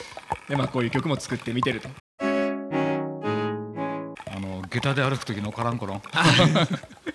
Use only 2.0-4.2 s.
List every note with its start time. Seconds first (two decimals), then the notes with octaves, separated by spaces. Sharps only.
2.20 G#3 C#4 F#4 C#5 E5
2.71 D#3 F#3 C#4
3.23 A2 G#3 D#4 G#4
3.73 E3 G#3 C#4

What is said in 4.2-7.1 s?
あの下駄で歩く時のカランコロン。